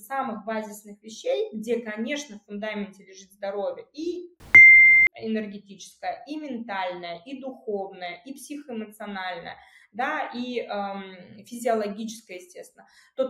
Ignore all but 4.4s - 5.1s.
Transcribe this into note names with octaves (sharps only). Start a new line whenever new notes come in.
C7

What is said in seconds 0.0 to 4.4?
с самых базисных вещей, где, конечно, в фундаменте лежит здоровье и